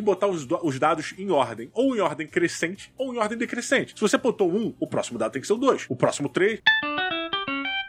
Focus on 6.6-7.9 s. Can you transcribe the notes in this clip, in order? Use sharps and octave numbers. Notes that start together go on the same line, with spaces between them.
A5
D4
F#4
E4
G4
C#4
G5